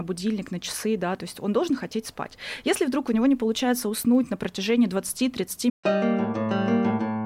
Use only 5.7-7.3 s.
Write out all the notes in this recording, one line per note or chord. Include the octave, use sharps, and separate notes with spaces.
G3 D#5
A#3
A2
A2
G3
A#3
A2
A2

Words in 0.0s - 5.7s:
будильник, на часы, да, то есть он должен хотеть спать. Если вдруг у него не получается уснуть на протяжении 20-30